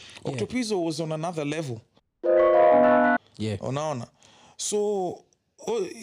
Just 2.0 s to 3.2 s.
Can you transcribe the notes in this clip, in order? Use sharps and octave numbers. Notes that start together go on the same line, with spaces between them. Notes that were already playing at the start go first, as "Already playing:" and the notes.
F4 B4 C5 D#5
D5 C#6 B6
B4 D#5 F5 B5
B3 D4 F5 G#5
A5 B5 C#6 E6 F#6 A6
F5 F#6 B6